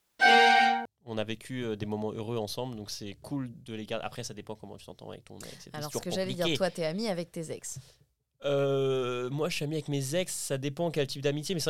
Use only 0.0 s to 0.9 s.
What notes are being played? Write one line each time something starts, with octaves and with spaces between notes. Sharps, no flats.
A#3 F#5 G5